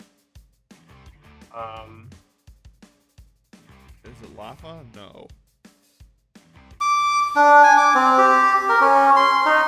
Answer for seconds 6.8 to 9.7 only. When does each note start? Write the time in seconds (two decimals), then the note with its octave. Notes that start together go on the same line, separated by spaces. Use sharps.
6.81 D6
7.36 D4
7.63 G#5
7.77 D6
7.95 C4
8.18 G4
8.69 A#4
8.81 C#4
9.16 C6
9.46 D#4